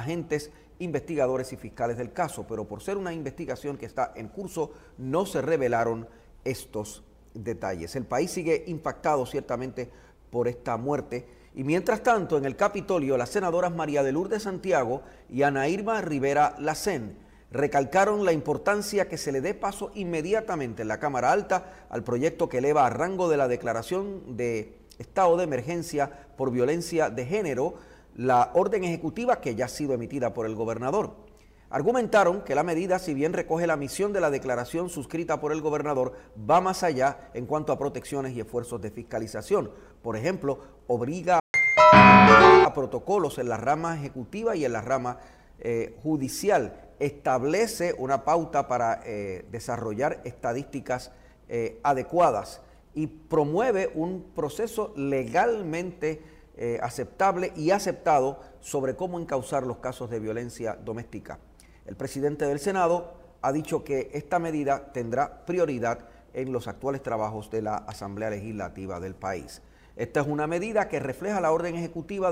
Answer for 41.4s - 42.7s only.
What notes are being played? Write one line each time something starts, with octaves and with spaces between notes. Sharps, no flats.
C7
D#5 B5 E6
C2 G#2 F#5 B5 D#7
A4 C#5 D6 F6
F#4 G4 F#5 G5 A5 C6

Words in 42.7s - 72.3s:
a protocolos en la rama ejecutiva y en la rama eh, judicial. Establece una pauta para eh, desarrollar estadísticas eh, adecuadas y promueve un proceso legalmente aceptable y aceptado sobre cómo encauzar los casos de violencia doméstica. El presidente del Senado ha dicho que esta medida tendrá prioridad en los actuales trabajos de la Asamblea Legislativa del país. Esta es una medida que refleja la orden ejecutiva